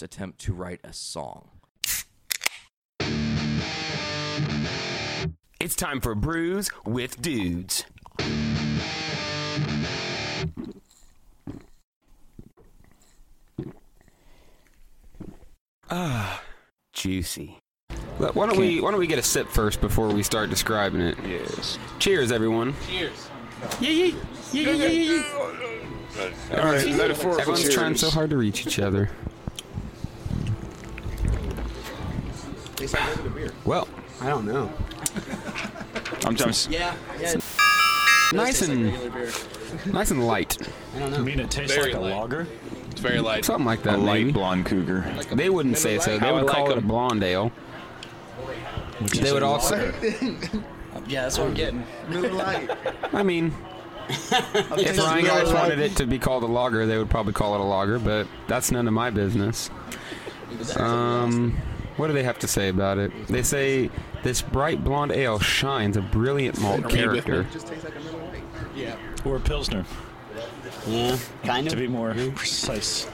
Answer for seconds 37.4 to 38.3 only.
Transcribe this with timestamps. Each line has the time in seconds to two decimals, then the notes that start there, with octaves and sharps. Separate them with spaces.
37.59 D6 D#6 G#6 D7
37.79 E6 D7
38.07 G#6 A#6 C7 D7 E7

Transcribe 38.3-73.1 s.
nice taste like and- nice and light. I don't know. You mean it tastes Very like a light. lager? It's very light. Something like that. a light maybe. blonde cougar. They wouldn't say so. They How would I call like it a blonde ale. Which They would also. Yeah, that's what I'm getting. Really light. I mean, if Ryan guys wanted it to be called a lager, they would probably call it a lager, but that's none of my business. Um, what do they have to say about it? They say this bright blonde ale shines a brilliant malt character. Just tastes like a Miller Lite. Yeah. Or a Pilsner, Yeah, kind of. to be more precise.